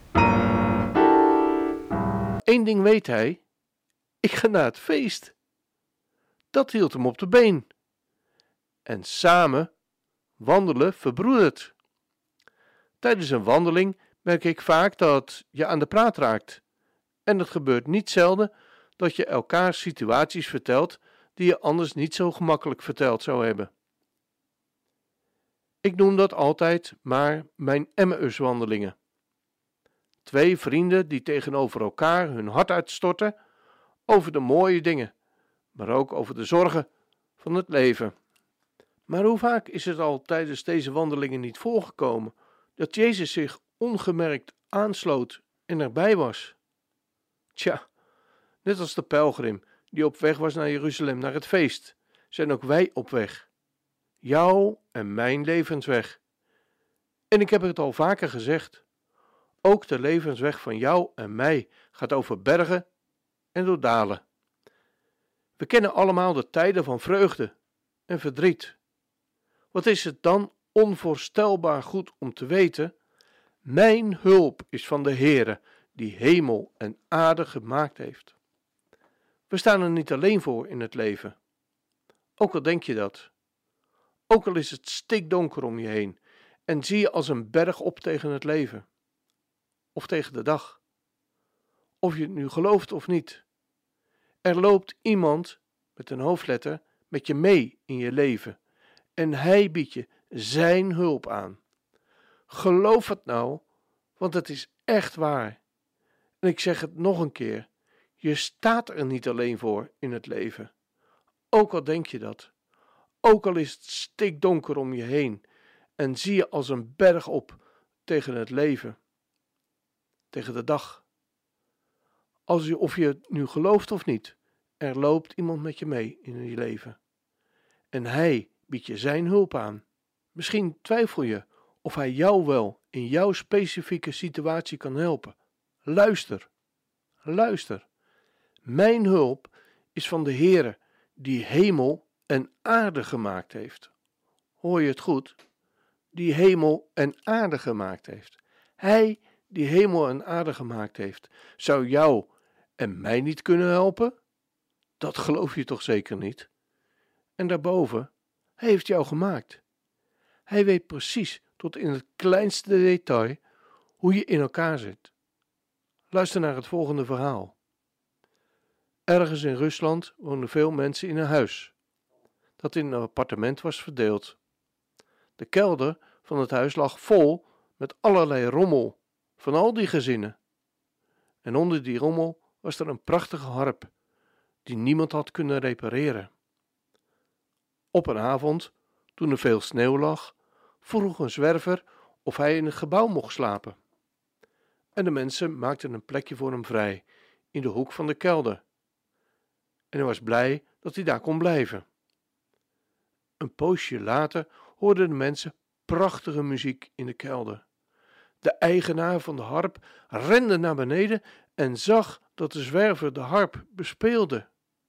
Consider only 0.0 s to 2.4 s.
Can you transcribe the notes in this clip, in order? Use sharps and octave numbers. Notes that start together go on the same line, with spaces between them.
D1 G1 A#2 A#4 A#5 D#7
D4 E4 F#4 G4 A4 A#4
D1 C2